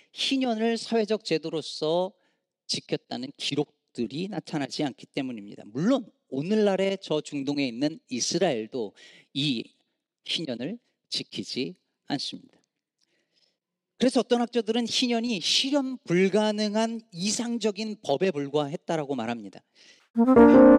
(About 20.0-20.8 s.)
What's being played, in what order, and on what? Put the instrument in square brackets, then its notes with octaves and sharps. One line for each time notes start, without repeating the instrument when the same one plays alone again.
[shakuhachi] A#3
C4
[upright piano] A#3 [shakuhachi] D4
[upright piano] C4